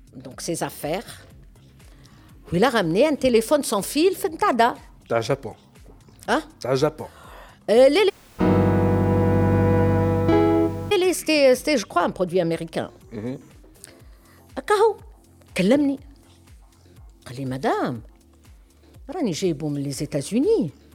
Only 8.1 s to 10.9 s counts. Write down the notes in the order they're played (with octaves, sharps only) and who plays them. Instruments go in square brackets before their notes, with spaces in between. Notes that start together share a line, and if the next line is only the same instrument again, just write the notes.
[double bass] G1 E3 [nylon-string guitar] F#3 A#3 D#4
[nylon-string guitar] E4 G#4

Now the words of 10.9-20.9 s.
c'était, je crois, un produit américain. أكاهو كلمني قال لي مدام راني جايبه من les États-Unis.